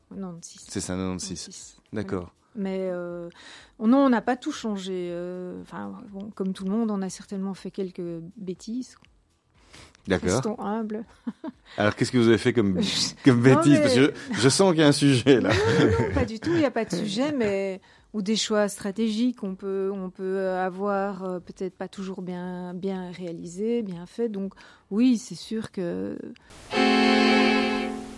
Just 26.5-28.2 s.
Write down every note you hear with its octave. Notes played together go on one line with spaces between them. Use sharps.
A3 C4 F#4 G#4 A4 C5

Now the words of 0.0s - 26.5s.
96. C'est ça, 96. 96. D'accord. Mais euh, non, on n'a pas tout changé. euh, Enfin, bon, comme tout le monde, on a certainement fait quelques bêtises. D'accord. Restons humbles. Alors qu'est-ce que vous avez fait comme, comme bêtise? Mais- Parce que je, je sens qu'il y a un sujet là. Non, non, pas du tout, il n'y a pas de sujet, mais ou des choix stratégiques, on peut, on peut avoir euh, peut-être pas toujours bien, bien réalisé, bien fait. Donc oui, c'est sûr que